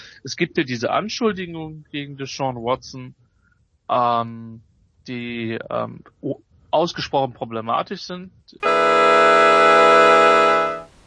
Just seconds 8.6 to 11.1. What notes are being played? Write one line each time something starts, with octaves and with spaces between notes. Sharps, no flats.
E3 A#3 D4 G#4 B4 E5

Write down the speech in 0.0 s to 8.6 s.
es gibt ja diese Anschuldigung gegen Deshaun Watson, ähm, die ähm, ausgesprochen problematisch sind.